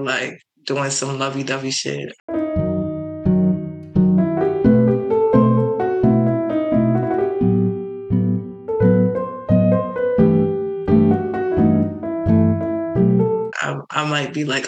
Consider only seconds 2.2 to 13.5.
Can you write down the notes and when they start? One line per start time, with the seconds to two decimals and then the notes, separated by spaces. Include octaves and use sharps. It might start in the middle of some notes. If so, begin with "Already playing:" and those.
2.28 E4
2.34 D#4
2.56 F#2 D#3 F#3
3.25 F#2 D#3 F#3
3.95 F#2 D#3 F#3
4.18 E4
4.37 F#4
4.41 G4
4.64 B2 A3 C4 B4
4.87 G4
5.10 A4
5.33 B2 A3 C4 C5
5.57 A4
5.80 F#4
6.03 B2 A3 C4 E4
6.26 E4
6.49 D#4
6.72 B2 A3 C4 E4
6.95 F#4
7.03 E4
7.10 F#4
7.18 G4
7.41 A2 F#3 B3
8.10 A2 F#3 B3
8.68 A4
8.80 A2 F#3 B3 B4
9.15 C5
9.49 A2 F#3 B3 D#5
9.72 C5
9.96 B4
10.18 G2 E3 A3 G4
10.88 G2 E3 A3 G4
11.11 F#4
11.34 F#4
11.52 E4
11.57 G2 E3 A3 D#4
12.03 E4
12.26 G2 E3 A3 E4
12.61 E4
12.95 B2 F#3 A3 G4
13.19 A4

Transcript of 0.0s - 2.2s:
like doing some lovey-dovey shit,